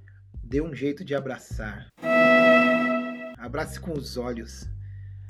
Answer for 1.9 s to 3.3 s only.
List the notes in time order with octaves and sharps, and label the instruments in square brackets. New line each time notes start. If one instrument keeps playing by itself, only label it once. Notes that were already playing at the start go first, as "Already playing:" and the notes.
[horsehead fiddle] B3 E5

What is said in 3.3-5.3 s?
Abrace com os olhos.